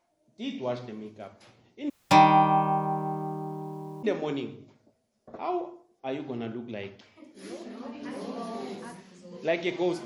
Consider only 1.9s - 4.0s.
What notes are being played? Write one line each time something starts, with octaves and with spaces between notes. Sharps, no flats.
D#3 G3